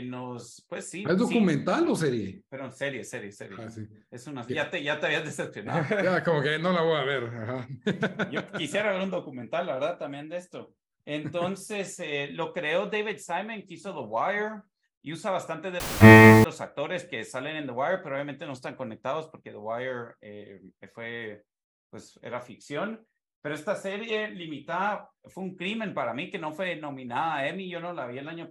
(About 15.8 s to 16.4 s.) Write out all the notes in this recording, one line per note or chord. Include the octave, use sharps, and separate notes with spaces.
A2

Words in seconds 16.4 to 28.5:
los actores que salen en The Wire, pero obviamente no están conectados porque The Wire eh, fue, pues, era ficción. Pero esta serie limitada fue un crimen para mí que no fue nominada a Emmy. Yo no la vi el año